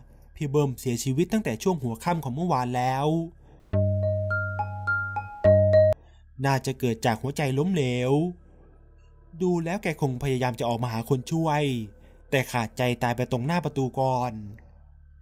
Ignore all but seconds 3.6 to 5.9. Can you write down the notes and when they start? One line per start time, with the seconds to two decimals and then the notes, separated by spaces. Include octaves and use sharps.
3.73 G2 D#5
4.03 D#5
4.31 F6
4.59 G#5
4.87 F6
5.16 G#5
5.44 G2 D#5
5.73 D#5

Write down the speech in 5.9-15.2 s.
น่าจะเกิดจากหัวใจล้มเหลวดูแล้วแกคงพยายามจะออกมาหาคนช่วยแต่ขาดใจตายไปตรงหน้าประตูก่อน